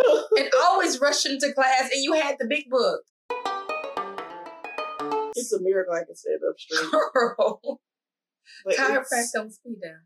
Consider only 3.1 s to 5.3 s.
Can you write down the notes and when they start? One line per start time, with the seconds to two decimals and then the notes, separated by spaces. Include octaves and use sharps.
3.30 B4
3.45 G4
3.69 D#5
3.84 C#5
3.97 G3
4.18 E3
4.30 F3
4.46 E4
4.64 G#5
4.78 D#5
4.99 D3
5.11 A4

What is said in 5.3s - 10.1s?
It's a miracle I can stand up straight. Girl. Chiropractic don't speed down.